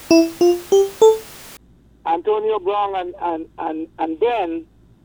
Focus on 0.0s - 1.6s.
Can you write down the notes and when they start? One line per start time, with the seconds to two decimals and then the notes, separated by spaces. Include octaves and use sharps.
0.11 E4
0.41 F4
0.72 G4
1.02 A4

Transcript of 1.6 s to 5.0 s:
Antonio Brown and and and, and Ben